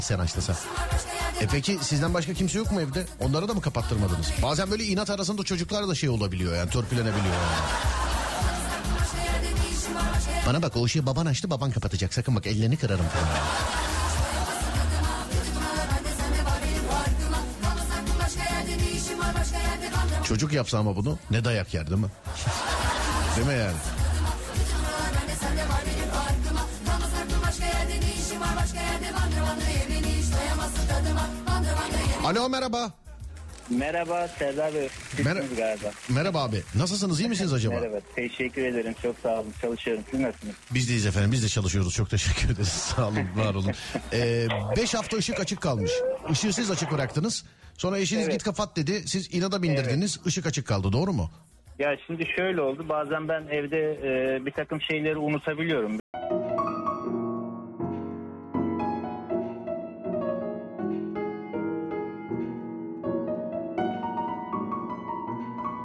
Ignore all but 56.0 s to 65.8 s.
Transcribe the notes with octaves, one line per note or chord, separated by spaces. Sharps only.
F#5
E5
A#2 F#3 A#3 D#5
E5
C#6
D#6
C#6
A#2 F#3 A#3
F#2 C#3 E3 A#3
F#2 C#3 E3 A#3 B5
G#5
F#5
A#2 F#3 A#3 E5
E5
A#2 F#3 A#3 E5
D#5
C#5
D#5
G#4
G#2 E3 G#3 F#4
G#4
G#2 E3 G#3 A#4
G#4
E2 B2 F#3 A#3
E2 B2 F#3 A#3 C#5
D#5
E5
G#2 F#3 A#3 F#5
A#5
A#5
B5
G#2 F#3 A#3 C#6
C#6
B5
A#5
B2 A#3 B5
B5
C#6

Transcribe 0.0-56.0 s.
sen açtın sen. E peki sizden başka kimse yok mu evde? Onlara da mı kapattırmadınız? Bazen böyle inat arasında çocuklar da şey olabiliyor yani törpülenebiliyor yani. Bana bak o ışığı baban açtı baban kapatacak. Sakın bak ellerini kırarım falan. Çocuk yapsa ama bunu ne dayak yer değil mi? değil mi yani? Alo merhaba. Merhaba Serdar Bey. Mer- galiba. Merhaba abi. Nasılsınız iyi misiniz acaba? Merhaba. Teşekkür ederim. Çok sağ olun. Çalışıyorum. Siz nasılsınız? Biz deyiz efendim biz de çalışıyoruz çok teşekkür ederiz sağ olun var olun. Ee, beş hafta ışık açık kalmış. Işığı siz açık bıraktınız. Sonra eşiniz Evet. git kapat dedi. Siz inada bindirdiniz ışık açık kaldı doğru mu? Ya şimdi şöyle oldu. Bazen ben evde e, bir takım şeyleri unutabiliyorum.